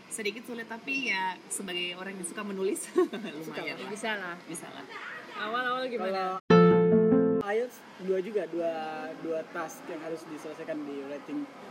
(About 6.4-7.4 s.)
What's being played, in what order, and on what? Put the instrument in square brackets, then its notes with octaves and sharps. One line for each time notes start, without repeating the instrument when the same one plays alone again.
[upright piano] F3 [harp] A4
[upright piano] F3
A3
C4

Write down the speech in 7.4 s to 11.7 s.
IELTS dua juga dua dua task yang harus diselesaikan di writing